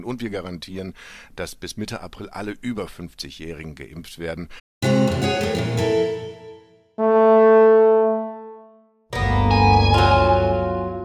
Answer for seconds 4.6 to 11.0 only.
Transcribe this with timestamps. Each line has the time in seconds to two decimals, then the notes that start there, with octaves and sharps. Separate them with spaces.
4.82 C3 G#3 F#4 F#5 A#5
5.07 E2 A2
5.22 G#4 C#5 F#5
5.41 D#2 A3
5.55 A#2 C#3 E3
5.77 E4 A4 A#4
7.00 A3
9.13 G1 D2 A#3 B3
9.51 G#5
9.94 F#3 F4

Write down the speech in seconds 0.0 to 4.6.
Und wir garantieren, dass bis Mitte April alle über 50-Jährigen geimpft werden.